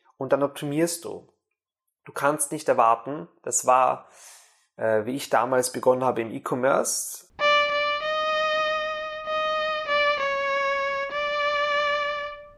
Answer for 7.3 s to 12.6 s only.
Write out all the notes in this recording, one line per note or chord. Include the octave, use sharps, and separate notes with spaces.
D5
D5
D#5
D#5
D5
C#5
D5